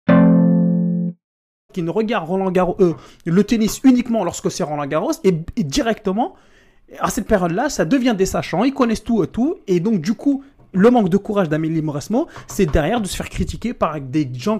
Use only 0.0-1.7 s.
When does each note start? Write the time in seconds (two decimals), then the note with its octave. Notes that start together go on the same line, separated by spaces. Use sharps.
0.09 F3 A3 C4 D5